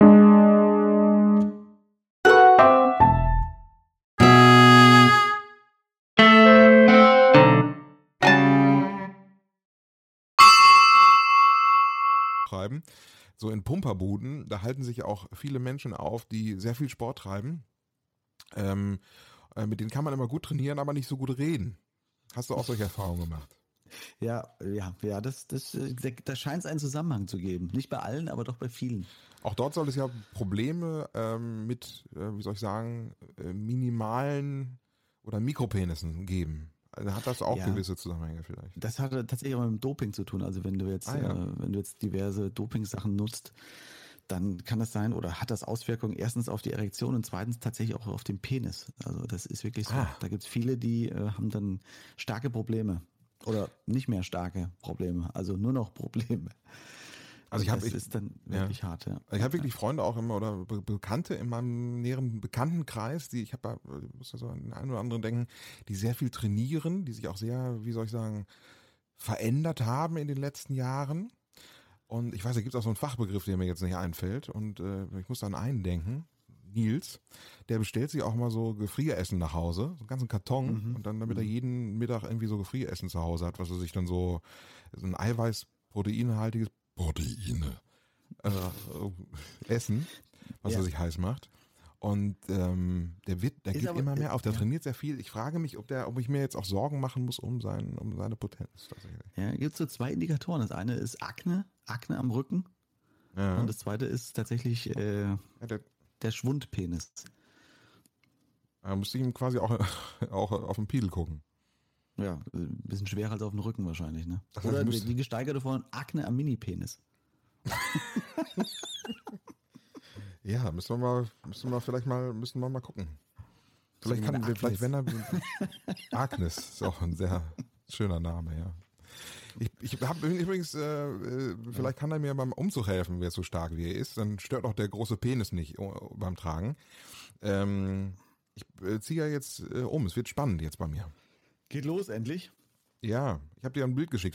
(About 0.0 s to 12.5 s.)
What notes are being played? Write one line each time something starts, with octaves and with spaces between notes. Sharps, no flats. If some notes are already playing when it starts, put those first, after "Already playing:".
G#3 D4
F#4 A4 B4 F#5 C#6
C4 E5 D6
E1 A5
B2 G#4 E5
A3 A4 E5
C5
C4 F#5
B1 D3 A#5
C#3 G3 F#4 G#5 A5
C#6 D6 E6 C7 E7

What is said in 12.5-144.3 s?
treiben. So in Pumperbuden, da halten sich auch viele Menschen auf, die sehr viel Sport treiben. Ähm, äh, mit denen kann man immer gut trainieren, aber nicht so gut reden. Hast du auch solche Erfahrungen gemacht? ja, ja, ja, das, das, äh, da, da scheint es einen Zusammenhang zu geben. Nicht bei allen, aber doch bei vielen. Auch dort soll es ja Probleme ähm, mit, äh, wie soll ich sagen, äh, minimalen oder Mikropenissen geben. Also hat das auch Ja. gewisse Zusammenhänge vielleicht? Das hat tatsächlich auch mit dem Doping zu tun. Also wenn du jetzt, Ah, ja. äh, wenn du jetzt diverse Doping-Sachen nutzt, dann kann das sein oder hat das Auswirkungen erstens auf die Erektion und zweitens tatsächlich auch auf den Penis. Also das ist wirklich so. Ah. Da gibt's viele, die äh, haben dann starke Probleme oder nicht mehr starke Probleme, also nur noch Probleme. Also ich hab- das ich- ist dann ja. wirklich hart, ja. Ich habe wirklich Freunde auch immer oder Be Bekannte in meinem näheren Bekanntenkreis, die ich habe, ich muss da so an den einen oder anderen denken, die sehr viel trainieren, die sich auch sehr, wie soll ich sagen, verändert haben in den letzten Jahren. Und ich weiß, da gibt es auch so einen Fachbegriff, der mir jetzt nicht einfällt. Und äh, ich muss an einen denken. Nils, der bestellt sich auch mal so Gefrieressen nach Hause, so einen ganzen Karton und dann, damit er jeden Mittag irgendwie so Gefrieressen zu Hause hat, was er sich dann so, so ein Eiweiß, proteinhaltiges Proteine äh, essen, was Ja. er sich heiß macht. Und ähm, der wird, der Ist geht aber- immer mehr auf. Der ja. trainiert sehr viel. Ich frage mich, ob der, ob ich mir jetzt auch Sorgen machen muss um sein, um seine Potenz. Tatsächlich. Ja, gibt so zwei Indikatoren. Das eine ist Akne, Akne am Rücken. Ja. Und das zweite ist tatsächlich äh, Ja, der, der Schwundpenis. da musste ich ihm quasi auch, auch auf den Piedel gucken. Ja, ein bisschen schwerer als auf dem Rücken wahrscheinlich, ne? Das Oder die, gesteigerte Form Akne am Mini-Penis. Ja, müssen wir mal, müssen wir vielleicht mal, müssen wir mal gucken. Vielleicht kann, Agnes. vielleicht wenn er, Agnes ist auch ein sehr schöner Name, ja. Ich, ich habe übrigens, äh, äh, vielleicht kann er mir beim Umzug helfen, wer so stark wie er ist. Dann stört auch der große Penis nicht äh, beim Tragen. Ähm, ich äh, ziehe ja jetzt äh, um. Es wird spannend jetzt bei mir. Geht los endlich. Ja, ich habe dir ein Bild geschickt.